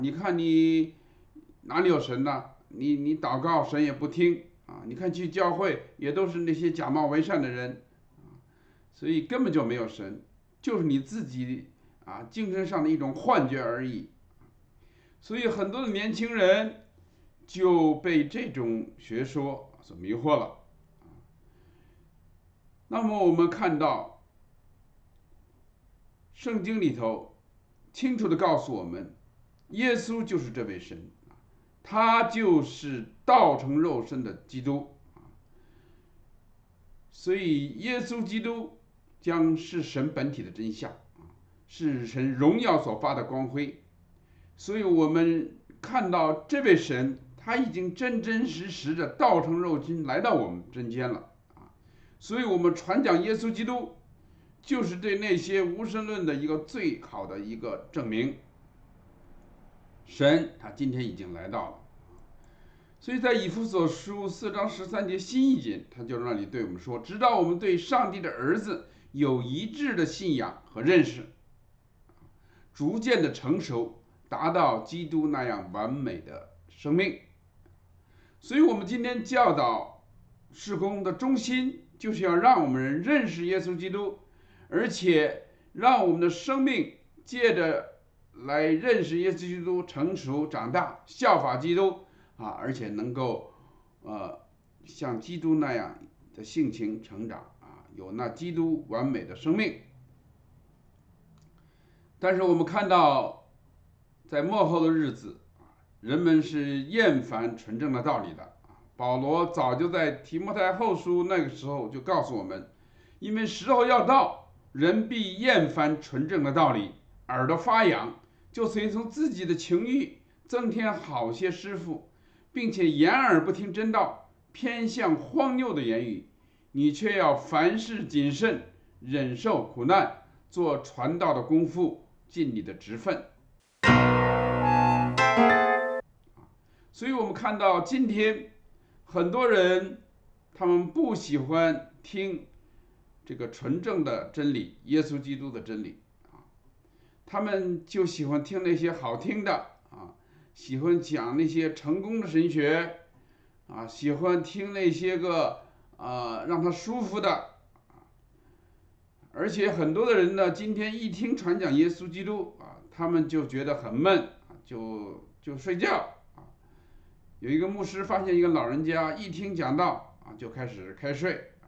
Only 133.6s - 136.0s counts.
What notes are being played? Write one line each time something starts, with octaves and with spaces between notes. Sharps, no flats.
B1 B2 A#4 C5 A#6
G#5 A5
A4 C5 E5 G5
A#3 G#4 F#5
A6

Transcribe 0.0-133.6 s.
你看你哪里有神呢？你你祷告神也不听。啊，你看去教会也都是那些假冒为善的人，啊，所以根本就没有神，就是你自己啊精神上的一种幻觉而已。所以很多的年轻人就被这种学说所迷惑了。那么我们看到圣经里头清楚的告诉我们，耶稣就是这位神。他就是道成肉身的基督。啊，所以耶稣基督将是神本体的真相啊，是神荣耀所发的光辉，所以我们看到这位神他已经真真实实的道成肉身来到我们中间了。啊，所以我们传讲耶稣基督，就是对那些无神论的一个最好的一个证明。神他今天已经来到了，所以在以弗所书四章十三节新一节，他就那里对我们说：直到我们对上帝的儿子有一致的信仰和认识，逐渐的成熟，达到基督那样完美的生命。所以，我们今天教导事工的中心，就是要让我们认识耶稣基督，而且让我们的生命借着。来认识耶稣基督，成熟长大，效法基督啊，而且能够呃像基督那样的性情成长啊，有那基督完美的生命。但是我们看到，在末后的日子啊，人们是厌烦纯正的道理的啊。保罗早就在提摩太后书那个时候就告诉我们，因为时候要到，人必厌烦纯正的道理，耳朵发痒。就随从自己的情欲，增添好些师傅，并且掩耳不听真道，偏向荒谬的言语。你却要凡事谨慎，忍受苦难，做传道的功夫，尽你的职分。